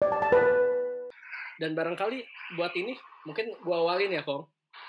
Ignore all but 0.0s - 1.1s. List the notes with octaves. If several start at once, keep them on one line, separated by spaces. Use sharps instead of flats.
D5
A5
A5
B4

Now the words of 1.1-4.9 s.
Dan barangkali buat ini mungkin gua awalin ya, Kong.